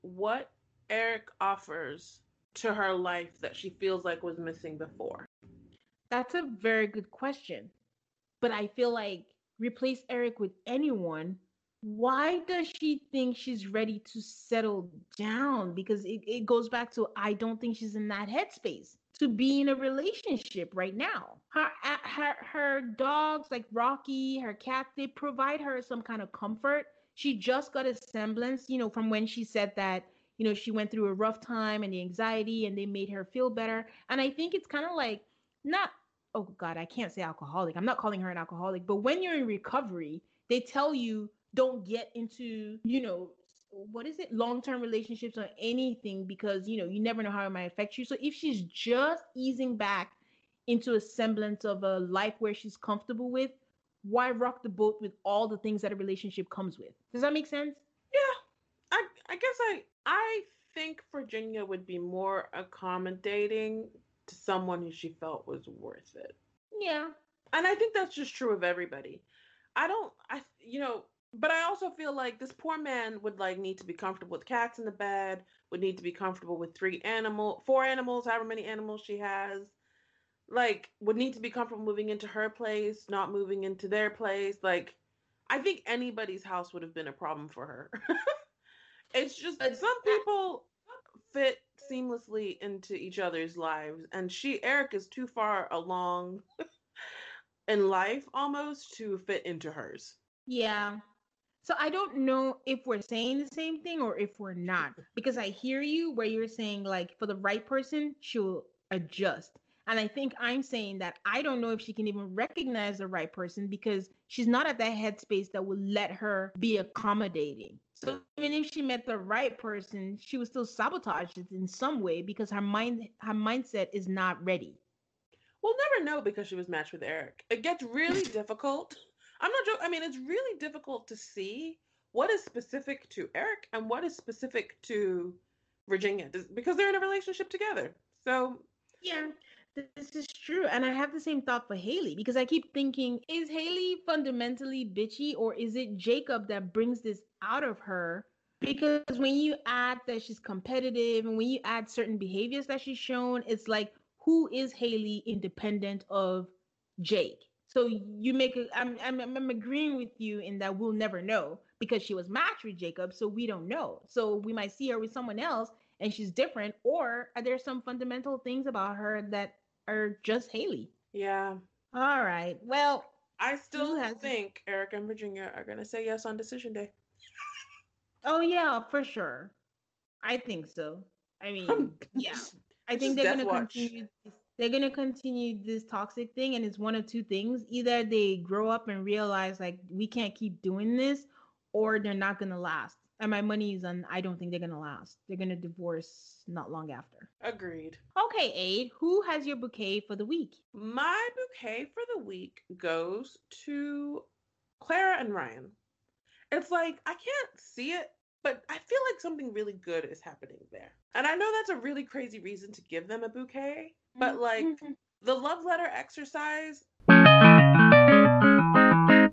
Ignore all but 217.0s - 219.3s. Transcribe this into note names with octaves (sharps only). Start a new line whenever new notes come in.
F3 A3 C#4
C#3 D#5
E3 A3
C#3
E3 A3
B2 D5
G#3 C#4
B2
G#3 C#4
E3
G#3 C4 D#4
E3
G#3 C4 D#4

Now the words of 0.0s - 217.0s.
what Eric offers to her life that she feels like was missing before. That's a very good question. But I feel like replace Eric with anyone why does she think she's ready to settle down? Because it, it goes back to I don't think she's in that headspace to be in a relationship right now. Her her her dogs like Rocky, her cat, they provide her some kind of comfort. She just got a semblance, you know, from when she said that, you know, she went through a rough time and the anxiety and they made her feel better. And I think it's kind of like not oh god, I can't say alcoholic. I'm not calling her an alcoholic, but when you're in recovery, they tell you don't get into, you know, what is it, long term relationships or anything because, you know, you never know how it might affect you. So if she's just easing back into a semblance of a life where she's comfortable with, why rock the boat with all the things that a relationship comes with? Does that make sense? Yeah. I I guess I I think Virginia would be more accommodating to someone who she felt was worth it. Yeah. And I think that's just true of everybody. I don't I you know, but I also feel like this poor man would like need to be comfortable with cats in the bed, would need to be comfortable with three animal, four animals, however many animals she has. Like would need to be comfortable moving into her place, not moving into their place. Like I think anybody's house would have been a problem for her. it's just that some people fit seamlessly into each other's lives and she Eric is too far along in life almost to fit into hers. Yeah. So I don't know if we're saying the same thing or if we're not, because I hear you where you're saying like for the right person, she'll adjust. And I think I'm saying that I don't know if she can even recognize the right person because she's not at that headspace that will let her be accommodating. So even if she met the right person, she was still sabotaged in some way because her mind her mindset is not ready. We'll never know because she was matched with Eric. It gets really difficult I'm not joking. I mean, it's really difficult to see what is specific to Eric and what is specific to Virginia because they're in a relationship together. So, yeah, this is true. And I have the same thought for Haley because I keep thinking, is Haley fundamentally bitchy or is it Jacob that brings this out of her? Because when you add that she's competitive and when you add certain behaviors that she's shown, it's like, who is Haley independent of Jake? So you make a, I'm, I'm I'm agreeing with you in that we'll never know because she was matched with Jacob, so we don't know. So we might see her with someone else and she's different, or are there some fundamental things about her that are just Haley? Yeah. All right. Well, I still think Eric and Virginia are gonna say yes on decision day. oh yeah, for sure. I think so. I mean, yeah. I think they're gonna continue. This, they're gonna continue this toxic thing, and it's one of two things: either they grow up and realize like we can't keep doing this, or they're not gonna last. And my money is on. I don't think they're gonna last. They're gonna divorce not long after. Agreed. Okay, Aid, who has your bouquet for the week? My bouquet for the week goes to Clara and Ryan. It's like I can't see it, but I feel like something really good is happening there. And I know that's a really crazy reason to give them a bouquet, but like mm-hmm. the love letter exercise,